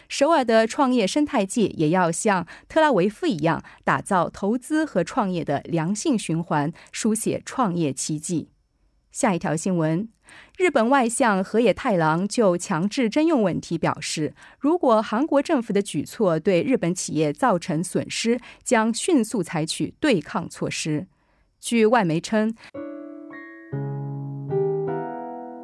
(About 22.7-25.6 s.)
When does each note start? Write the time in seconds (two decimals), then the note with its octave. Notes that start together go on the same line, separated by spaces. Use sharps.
22.74 D4 E4 C#5
23.30 C#6 G#6 A#6 C7
23.72 C#3 G#3
24.48 D#3 G#3 G4
24.87 B3 E4 F5 F#5 A#5